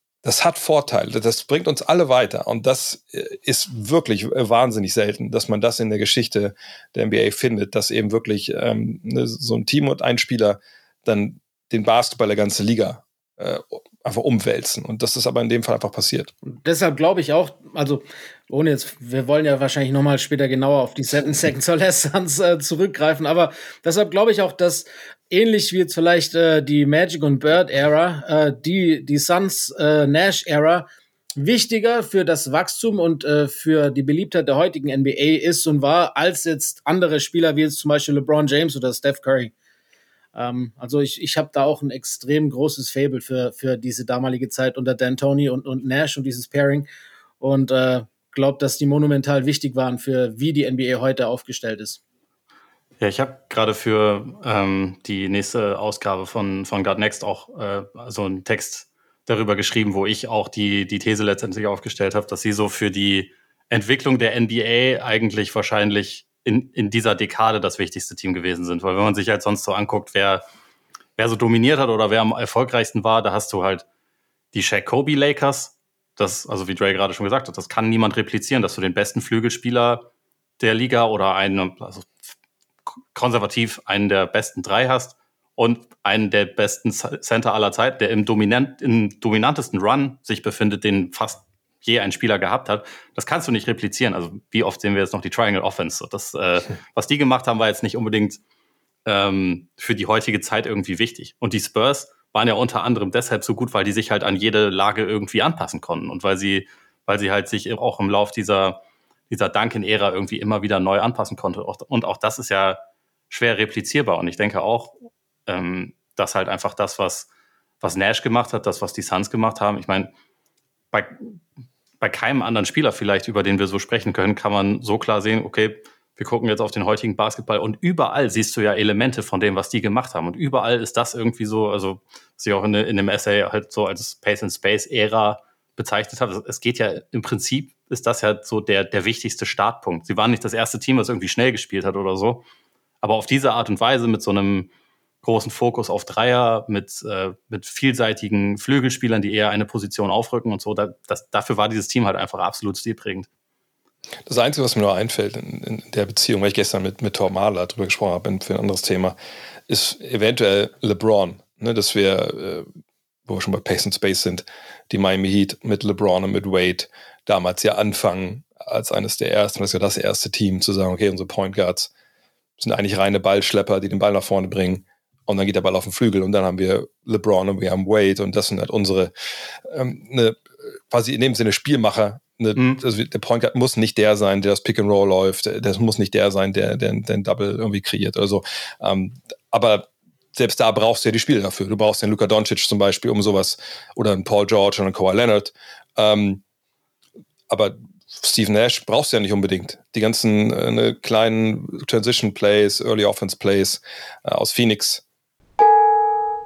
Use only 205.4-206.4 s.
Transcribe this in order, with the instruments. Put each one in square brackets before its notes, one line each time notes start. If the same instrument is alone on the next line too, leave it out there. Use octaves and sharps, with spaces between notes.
[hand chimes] A4 A#4 G#5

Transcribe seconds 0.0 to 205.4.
Das hat Vorteile, das bringt uns alle weiter und das äh, ist wirklich äh, wahnsinnig selten, dass man das in der Geschichte der NBA findet, dass eben wirklich ähm, ne, so ein Team und ein Spieler dann den Basketball der ganzen Liga äh, einfach umwälzen. Und das ist aber in dem Fall einfach passiert. Und deshalb glaube ich auch, also ohne jetzt, wir wollen ja wahrscheinlich nochmal später genauer auf die Seven Seconds or äh, zurückgreifen, aber deshalb glaube ich auch, dass ähnlich wie jetzt vielleicht äh, die Magic und Bird Ära, äh, die, die Suns äh, Nash Ära wichtiger für das Wachstum und äh, für die Beliebtheit der heutigen NBA ist und war, als jetzt andere Spieler wie jetzt zum Beispiel LeBron James oder Steph Curry. Ähm, also ich, ich habe da auch ein extrem großes Fable für, für diese damalige Zeit unter Dan Tony und, und Nash und dieses Pairing. Und äh, glaube, dass die monumental wichtig waren für wie die NBA heute aufgestellt ist. Ja, ich habe gerade für ähm, die nächste Ausgabe von, von God Next auch äh, so einen Text darüber geschrieben, wo ich auch die, die These letztendlich aufgestellt habe, dass sie so für die Entwicklung der NBA eigentlich wahrscheinlich in, in dieser Dekade das wichtigste Team gewesen sind. Weil wenn man sich halt sonst so anguckt, wer, wer so dominiert hat oder wer am erfolgreichsten war, da hast du halt die Shaq Kobe Lakers. Das, also wie Dre gerade schon gesagt hat, das kann niemand replizieren, dass du den besten Flügelspieler der Liga oder einen, also konservativ einen der besten drei hast und einen der besten Center aller Zeit, der im, dominant, im dominantesten Run sich befindet, den fast je ein Spieler gehabt hat, das kannst du nicht replizieren. Also wie oft sehen wir jetzt noch die Triangle Offense? Das, äh, was die gemacht haben, war jetzt nicht unbedingt ähm, für die heutige Zeit irgendwie wichtig. Und die Spurs waren ja unter anderem deshalb so gut, weil die sich halt an jede Lage irgendwie anpassen konnten und weil sie, weil sie halt sich auch im Lauf dieser, dieser Duncan-Ära irgendwie immer wieder neu anpassen konnte. Und auch das ist ja schwer replizierbar. Und ich denke auch, ähm, dass halt einfach das, was, was Nash gemacht hat, das, was die Suns gemacht haben, ich meine, bei, bei keinem anderen Spieler vielleicht, über den wir so sprechen können, kann man so klar sehen, okay, wir gucken jetzt auf den heutigen Basketball und überall siehst du ja Elemente von dem, was die gemacht haben. Und überall ist das irgendwie so, also sie auch in, in dem Essay halt so als Pace and Space Ära bezeichnet hat. Es geht ja im Prinzip ist das ja so der, der wichtigste Startpunkt. Sie waren nicht das erste Team, was irgendwie schnell gespielt hat oder so. Aber auf diese Art und Weise mit so einem, großen Fokus auf Dreier mit, äh, mit vielseitigen Flügelspielern, die eher eine Position aufrücken und so. Da, das, dafür war dieses Team halt einfach absolut stilprägend. Das Einzige, was mir nur einfällt in, in der Beziehung, weil ich gestern mit, mit Thor Mahler darüber gesprochen habe, für ein anderes Thema, ist eventuell LeBron. Ne, dass wir, äh, wo wir schon bei Pace and Space sind, die Miami Heat mit LeBron und mit Wade damals ja anfangen, als eines der ersten, das ist ja das erste Team, zu sagen, okay, unsere Point Guards sind eigentlich reine Ballschlepper, die den Ball nach vorne bringen und dann geht der Ball auf den Flügel und dann haben wir LeBron und wir haben Wade und das sind halt unsere ähm, ne, quasi in dem Sinne Spielmacher. Ne, mhm. also der Point Guard muss nicht der sein, der das Pick and Roll läuft. Das muss nicht der sein, der den Double irgendwie kreiert oder so. Ähm, aber selbst da brauchst du ja die Spiele dafür. Du brauchst den Luka Doncic zum Beispiel um sowas oder einen Paul George oder einen Kawhi Leonard. Ähm, aber Steve Nash brauchst du ja nicht unbedingt. Die ganzen äh, ne, kleinen Transition Plays, Early Offense Plays äh, aus Phoenix,